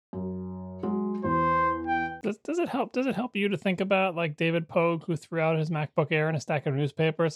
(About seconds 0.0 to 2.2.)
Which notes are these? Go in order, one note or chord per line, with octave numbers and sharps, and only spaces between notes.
F#2
F#3 G#3
E2 C5
G5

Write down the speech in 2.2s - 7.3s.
Does, does it help? Does it help you to think about like David Pogue, who threw out his MacBook Air in a stack of newspapers?